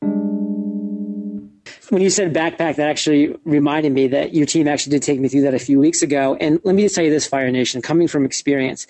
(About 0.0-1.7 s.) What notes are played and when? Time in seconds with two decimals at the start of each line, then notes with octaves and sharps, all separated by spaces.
0.02 G3 G#3 D4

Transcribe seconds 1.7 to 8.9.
when you said backpack that actually reminded me that your team actually did take me through that a few weeks ago. And let me just tell you this, Fire Nation, coming from experience,